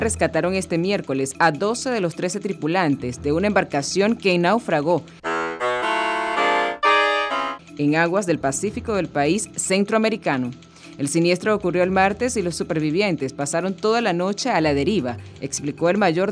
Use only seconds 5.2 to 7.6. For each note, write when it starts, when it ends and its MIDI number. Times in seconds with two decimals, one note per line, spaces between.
5.24 5.53 40
5.60 5.78 47
5.81 6.34 54
5.81 6.34 57
5.81 6.34 64
5.81 6.34 65
6.36 6.69 48
6.36 6.69 53
6.36 6.69 56
6.36 6.69 58
6.36 6.69 62
6.83 7.24 63
6.83 7.24 68
6.83 7.24 74
7.30 7.50 52
7.30 7.50 60
7.30 7.50 61
7.30 7.50 64
7.30 7.50 65
7.30 7.50 68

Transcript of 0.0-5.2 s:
rescataron este miércoles a 12 de los 13 tripulantes de una embarcación que naufragó